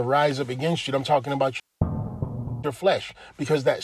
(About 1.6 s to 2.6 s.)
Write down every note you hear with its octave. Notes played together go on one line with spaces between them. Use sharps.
G#2 D3 A3 C4
G#3
A#2
A#2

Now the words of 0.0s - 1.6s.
rise up against you, I'm talking about